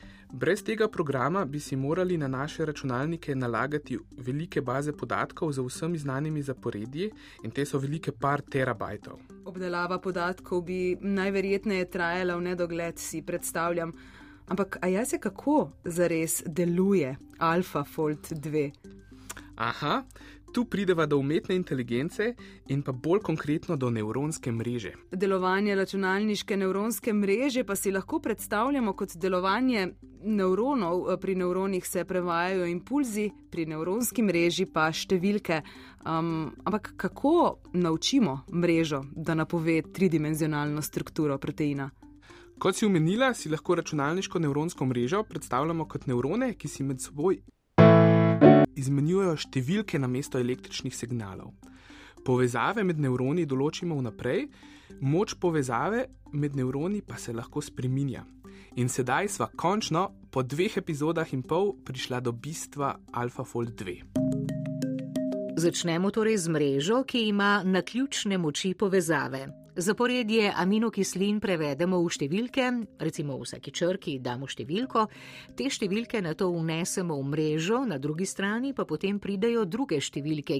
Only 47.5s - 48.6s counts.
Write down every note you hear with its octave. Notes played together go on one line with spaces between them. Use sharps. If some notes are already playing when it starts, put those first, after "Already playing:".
A2 E3 A3 E4
D3 A3 C#4 F#4